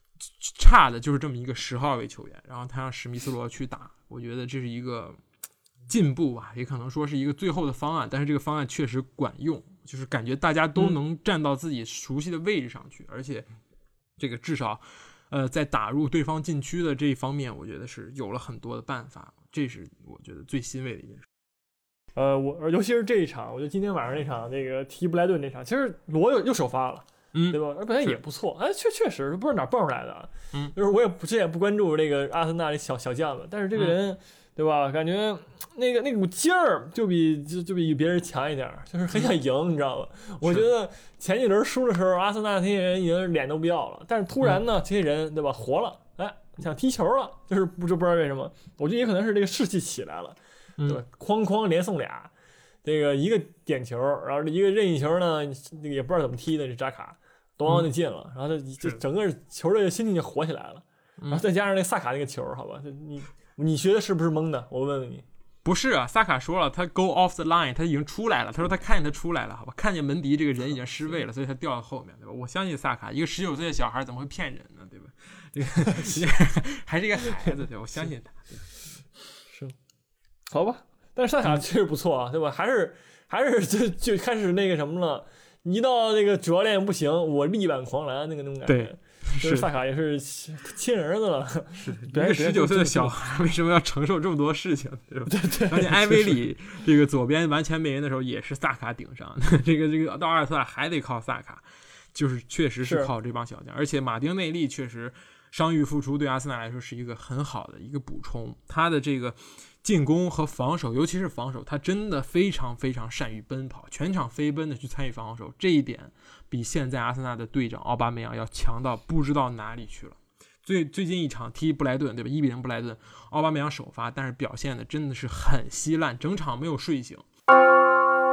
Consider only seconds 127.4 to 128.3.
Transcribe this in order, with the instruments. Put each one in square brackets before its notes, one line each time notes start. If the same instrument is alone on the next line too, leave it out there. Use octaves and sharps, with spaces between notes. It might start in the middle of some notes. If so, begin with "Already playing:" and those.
[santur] C4 F4 [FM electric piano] G5 C#6 F6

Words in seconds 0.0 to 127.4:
差的就是这么一个十号位球员，然后他让史密斯罗去打，我觉得这是一个进步吧，也可能说是一个最后的方案，但是这个方案确实管用，就是感觉大家都能站到自己熟悉的位置上去，而且这个至少呃在打入对方禁区的这一方面，我觉得是有了很多的办法。这是我觉得最欣慰的一件事。呃，我尤其是这一场，我觉得今天晚上那场那个踢布莱顿那场，其实罗又又首发了，嗯，对吧？而本来也不错，哎，确确实不知道哪蹦出来的，嗯，就是我也不之前不关注那个阿森纳那小小将子，但是这个人，对吧？感觉那个那股劲儿就比就就比别人强一点，就是很想赢，你知道吧？我觉得前几轮输的时候，阿森纳那些人已经脸都不要了，但是突然呢，这些人对吧活了。想踢球了，就是不就不知道为什么，我觉得也可能是这个士气起来了，对吧？哐哐连送俩，这个一个点球，然后一个任意球呢，那个也不知道怎么踢的，这扎卡，咣就进了，然后这这整个球队的心情就活起来了，然后再加上那萨卡那个球，好吧，你你学的是不是蒙的？我问问你。不是啊，萨卡说了，他 go off the line，他已经出来了。他说他看见他出来了，好吧，看见门迪这个人已经失位了，所以他掉到后面，对吧？我相信萨卡，一个十九岁的小孩怎么会骗人呢？这个还是一个孩子，对？我相信他。是，好吧，但是萨卡确实不错啊，对吧？还是还是就就开始那个什么了，一到那个主教练不行，我力挽狂澜那个那种感觉。对，就是萨卡也是亲儿子了，是一个十九岁的小孩，为什么要承受这么多事情？对吧？对对。而且埃维里这个左边完全没人的时候，也是萨卡顶上。这个这个到阿尔特塔还得靠萨卡，就是确实是靠这帮小将。而且马丁内利确实伤愈复出，对阿森纳来说是一个很好的一个补充。他的这个。进攻和防守，尤其是防守，他真的非常非常善于奔跑，全场飞奔的去参与防守，这一点比现在阿森纳的队长奥巴梅扬要强到不知道哪里去了。最最近一场踢布莱顿，对吧？一比零布莱顿，奥巴梅扬首发，但是表现的真的是很稀烂，整场没有睡醒。